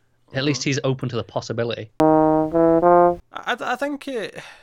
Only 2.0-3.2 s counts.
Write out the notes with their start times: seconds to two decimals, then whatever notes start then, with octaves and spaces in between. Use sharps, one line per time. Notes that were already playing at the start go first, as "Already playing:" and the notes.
Already playing: D#3
2.53 E3
2.82 F3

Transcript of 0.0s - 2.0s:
at least he's open to the possibility.